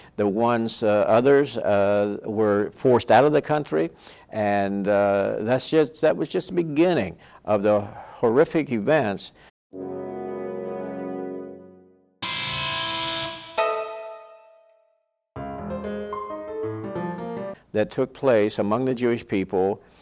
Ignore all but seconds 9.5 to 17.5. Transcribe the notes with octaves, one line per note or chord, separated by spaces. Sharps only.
C#2 F#2 B3
E4 C5
A4 D#5 E5
C#2
E1
C5
G#3
C6
D#4
A4
A2
G3
F3
A#3
G3